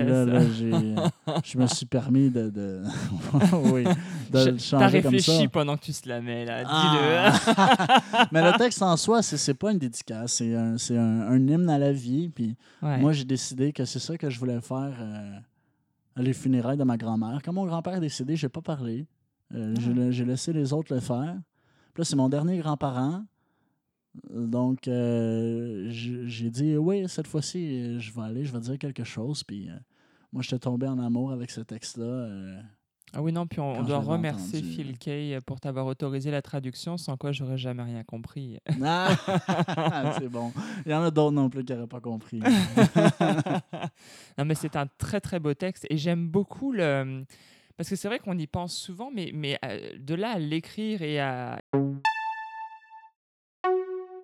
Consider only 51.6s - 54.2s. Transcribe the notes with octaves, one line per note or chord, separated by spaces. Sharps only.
C#3
A5
F#4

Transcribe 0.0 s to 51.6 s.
dédicace. là, là, j'ai, je me suis permis de, de, oui, de Je- le T'as changer comme ça. réfléchi pendant que tu se la mets, là. Ah! Mais le texte en soi, c'est, pas une dédicace, c'est un, c'est un, un hymne à la vie. Puis Dis-le. Ouais. moi, j'ai décidé que c'est ça que je voulais faire euh, à les funérailles de ma grand-mère. Quand mon grand-père est décédé, j'ai pas parlé. Euh, j'ai, Ah. j'ai laissé les autres le faire. Puis là, c'est mon dernier grand-parent. Donc, euh, j'ai dit, oui, cette fois-ci, je vais aller, je vais dire quelque chose. Puis euh, moi, j'étais tombé en amour avec ce texte-là. euh, Ah oui, non, puis on, doit remercier entendu. Phil Kay pour t'avoir autorisé la traduction, sans quoi j'aurais jamais rien compris. Ah! c'est bon. Il y en a d'autres non plus qui n'auraient pas compris. non, mais c'est un très très beau texte et j'aime beaucoup le. Parce que c'est vrai qu'on y pense souvent, mais, mais euh, de là à l'écrire et à,